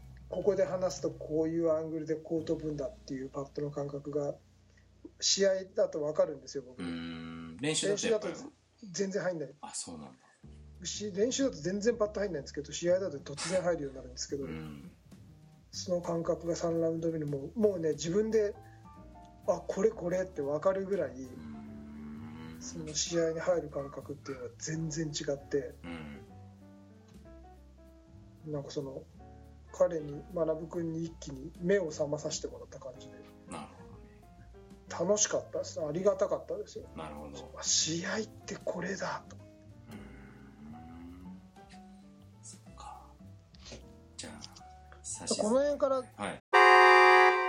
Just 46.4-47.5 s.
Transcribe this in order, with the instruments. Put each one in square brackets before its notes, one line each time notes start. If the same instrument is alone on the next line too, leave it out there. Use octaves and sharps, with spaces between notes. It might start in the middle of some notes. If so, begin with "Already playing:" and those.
[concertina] F#4 G#4 C5 A#5 B5 D6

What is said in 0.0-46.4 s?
ここで離すとこういうアングルでこう飛ぶんだっていうパットの感覚が試合だと分かるんですよ僕。うーん。練習だと全然入んない。あそうなんだ。し練習だと全然パット入んないんですけど試合だと突然入るようになるんですけど、うん。その感覚が3ラウンド目にもうもうね自分で あこれこれって分かるぐらいその試合に入る感覚っていうのは全然違ってうん。なんかその彼に学君に一気に目を覚まさせてもらった感じでなるほ楽しかったです。ありがたかったですよ。なるほど。あ試合ってこれだとこの辺からはい。